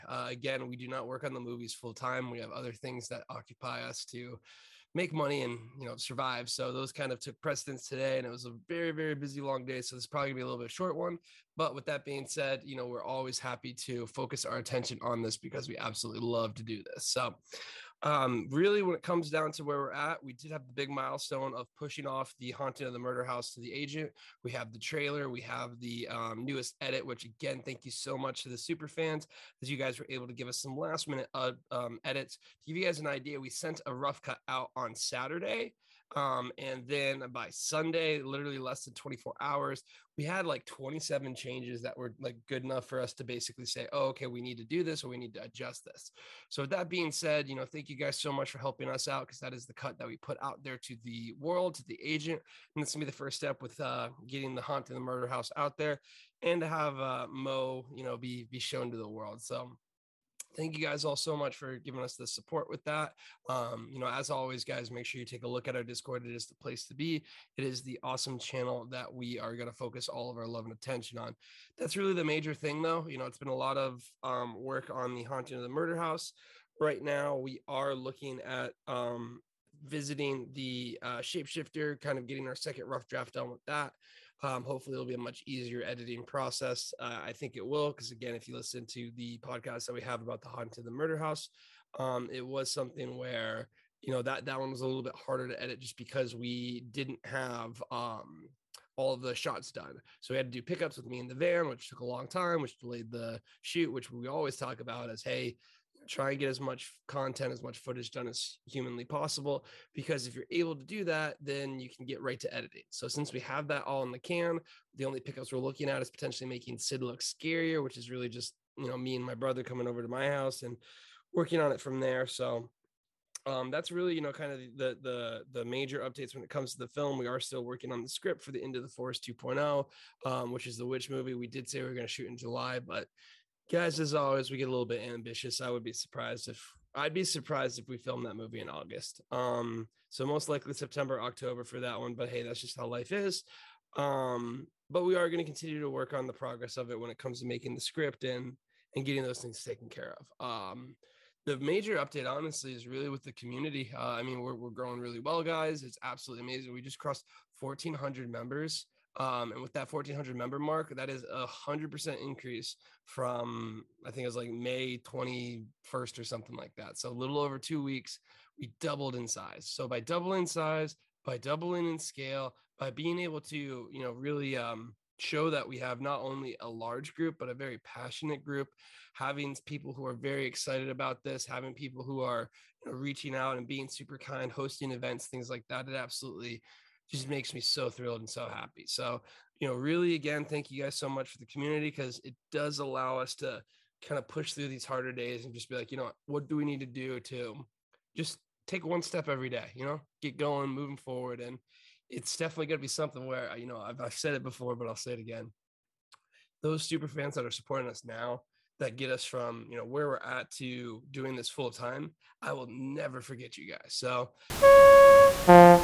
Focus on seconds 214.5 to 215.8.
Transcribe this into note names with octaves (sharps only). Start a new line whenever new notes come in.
C#5
F3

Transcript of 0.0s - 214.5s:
Uh, again, we do not work on the movies full time. We have other things that occupy us to make money and you know survive. So those kind of took precedence today, and it was a very very busy long day. So this is probably gonna be a little bit short one. But with that being said, you know we're always happy to focus our attention on this because we absolutely love to do this. So um, really, when it comes down to where we're at, we did have the big milestone of pushing off the haunting of the murder house to the agent. We have the trailer, we have the um, newest edit, which again, thank you so much to the super fans as you guys were able to give us some last minute uh, um, edits. To give you guys an idea, we sent a rough cut out on Saturday. Um, and then by Sunday, literally less than 24 hours, we had like 27 changes that were like good enough for us to basically say, oh, okay, we need to do this or we need to adjust this. So with that being said, you know, thank you guys so much for helping us out because that is the cut that we put out there to the world, to the agent. And this gonna be the first step with uh, getting the haunt in the murder house out there and to have uh, Mo, you know, be be shown to the world. So thank you guys all so much for giving us the support with that. Um, you know, as always, guys, make sure you take a look at our Discord. It is the place to be. It is the awesome channel that we are going to focus all of our love and attention on. That's really the major thing, though. You know, it's been a lot of um, work on the haunting of the murder house. Right now, we are looking at um, visiting the uh, shapeshifter, kind of getting our second rough draft done with that. Um, hopefully, it'll be a much easier editing process. Uh, I think it will, because again, if you listen to the podcast that we have about the haunt of the murder house, um, it was something where you know that that one was a little bit harder to edit just because we didn't have um all of the shots done. So we had to do pickups with me in the van, which took a long time, which delayed the shoot, which we always talk about as, hey, try and get as much content, as much footage done as humanly possible. Because if you're able to do that, then you can get right to editing. So since we have that all in the can, the only pickups we're looking at is potentially making Sid look scarier, which is really just you know me and my brother coming over to my house and working on it from there. So um, that's really you know kind of the the the major updates when it comes to the film we are still working on the script for the End of the Forest 2.0 um, which is the witch movie we did say we are going to shoot in july but guys as always we get a little bit ambitious. I would be surprised if i'd be surprised if we filmed that movie in august. Um so most likely september october for that one but hey that's just how life is. Um but we are going to continue to work on the progress of it when it comes to making the script and and getting those things taken care of. Um the major update honestly is really with the community. Uh, i mean we're, we're growing really well guys. It's absolutely amazing. We just crossed 1400 members um, and with that 1400 member mark, that is a hundred percent increase from, I think it was like May 21st or something like that. So a little over two weeks, we doubled in size. So by doubling size, by doubling in scale, by being able to, you know, really, um, show that we have not only a large group but a very passionate group having people who are very excited about this having people who are you know, reaching out and being super kind hosting events things like that it absolutely just makes me so thrilled and so happy. So, you know, really, again, thank you guys so much for the community because it does allow us to kind of push through these harder days and just be like, you know, what do we need to do to just take one step every day, you know, get going, moving forward. And it's definitely going to be something where, you know, I've, I've said it before, but I'll say it again. Those super fans that are supporting us now, that get us from you know where we're at to doing this full time i will never forget you guys so